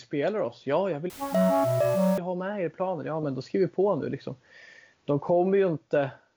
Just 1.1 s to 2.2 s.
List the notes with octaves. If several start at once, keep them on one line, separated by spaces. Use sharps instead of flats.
C#4
F#3 E5
C#4
B2
B2 D5
F#3